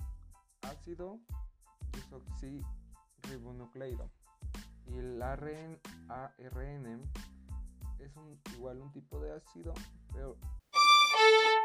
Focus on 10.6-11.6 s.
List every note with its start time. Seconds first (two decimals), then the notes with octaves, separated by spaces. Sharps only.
10.76 D6
11.16 A4